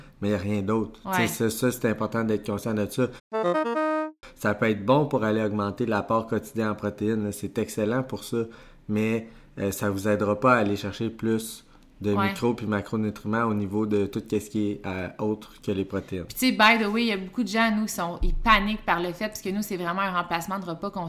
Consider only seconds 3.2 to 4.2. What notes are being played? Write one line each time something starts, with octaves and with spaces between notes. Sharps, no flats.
A3
F3
D#4
A#3
D#4